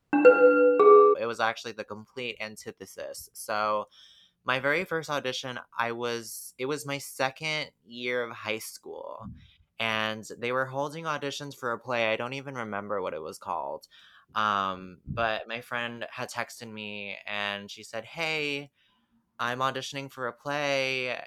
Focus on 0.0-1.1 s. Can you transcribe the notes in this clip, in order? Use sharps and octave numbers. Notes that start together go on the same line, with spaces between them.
D4
B4
G#4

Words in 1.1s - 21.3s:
It was actually the complete antithesis. So my very first audition, I was it was my second year of high school. And they were holding auditions for a play. I don't even remember what it was called. Um, but my friend had texted me and she said, Hey, I'm auditioning for a play.